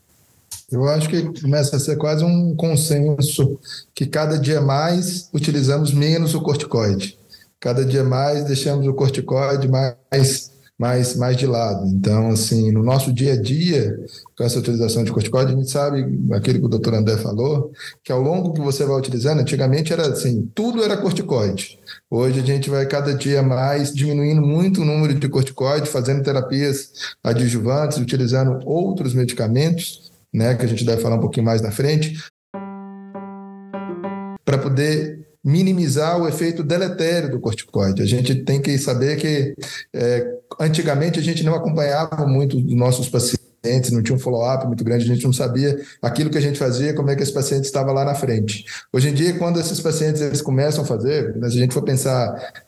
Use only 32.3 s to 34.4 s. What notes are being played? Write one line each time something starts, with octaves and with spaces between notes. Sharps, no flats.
G3
G3
G3
F3
G3